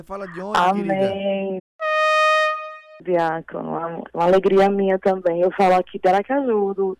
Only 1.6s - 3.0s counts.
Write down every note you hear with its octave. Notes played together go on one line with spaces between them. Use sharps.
D#5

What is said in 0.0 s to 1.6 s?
fala de onde, Amém, querida? Amém,